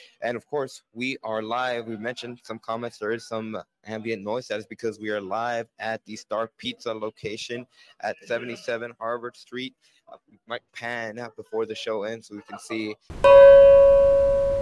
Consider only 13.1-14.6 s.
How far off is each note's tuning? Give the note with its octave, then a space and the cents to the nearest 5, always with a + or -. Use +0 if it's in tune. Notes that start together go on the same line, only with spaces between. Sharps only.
C#5 +0 B5 +0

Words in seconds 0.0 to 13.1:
And of course, we are live. We mentioned some comments. There is some ambient noise. That is because we are live at the Star Pizza location at 77 Harvard Street. Uh, we might pan out before the show ends so we can see